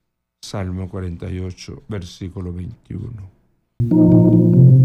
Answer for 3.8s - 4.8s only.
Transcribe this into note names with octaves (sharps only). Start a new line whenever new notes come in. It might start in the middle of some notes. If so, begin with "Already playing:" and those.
Already playing: A#2
F3 D#4
A#2
F3
C3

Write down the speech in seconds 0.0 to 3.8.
Salmo 48, versículo 21.